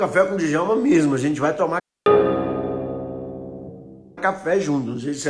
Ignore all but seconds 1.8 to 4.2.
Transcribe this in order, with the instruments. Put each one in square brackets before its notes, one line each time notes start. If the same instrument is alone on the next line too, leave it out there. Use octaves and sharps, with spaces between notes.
[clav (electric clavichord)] C2 F#2 [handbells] G#4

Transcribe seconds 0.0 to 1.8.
café com Djalma mesmo. A gente vai tomar